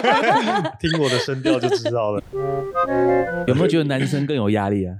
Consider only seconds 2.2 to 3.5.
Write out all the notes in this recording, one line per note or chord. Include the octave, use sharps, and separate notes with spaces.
C#3 G4
C5 F5 D#6
B2 C#4 C5 C#5 D#5
C5 D5 F5
F3 B4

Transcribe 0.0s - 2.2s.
听我的声调就知道了。